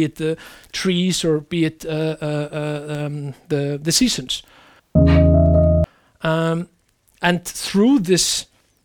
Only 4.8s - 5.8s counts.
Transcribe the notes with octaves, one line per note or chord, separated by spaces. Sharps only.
E2 C#3 E3 D#5
D#5
E5
D#5